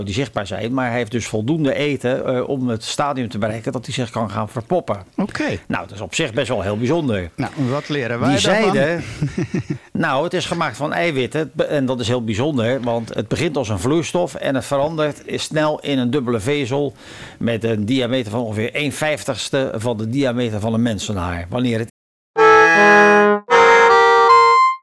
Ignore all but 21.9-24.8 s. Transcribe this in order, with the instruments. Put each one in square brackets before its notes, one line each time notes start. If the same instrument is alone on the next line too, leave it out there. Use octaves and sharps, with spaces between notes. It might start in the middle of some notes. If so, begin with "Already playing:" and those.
[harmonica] E3 G#5 [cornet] A4
[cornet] G#3
[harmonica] F#3 G#3 C4 [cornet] A#4
[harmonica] G4
C6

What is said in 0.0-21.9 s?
die zichtbaar zijn. Maar hij heeft dus voldoende eten eh, om het stadium te bereiken dat hij zich kan gaan verpoppen. Oké. Nou, dat is op zich best wel heel bijzonder. Nou, wat leren wij Die zijde, nou, het is gemaakt van eiwitten en dat is heel bijzonder, want het begint als een vloeistof en het verandert snel in een dubbele vezel met een diameter van ongeveer 1 vijftigste van de diameter van een mensenhaar, wanneer het